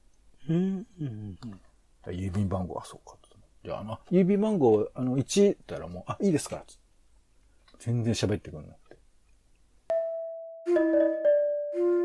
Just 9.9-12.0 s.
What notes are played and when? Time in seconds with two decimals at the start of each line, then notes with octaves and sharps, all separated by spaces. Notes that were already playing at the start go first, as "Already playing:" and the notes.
Already playing: E5
10.66 F4
10.76 E4 D#5
10.93 D5
11.00 D#5
11.25 D5
11.74 F4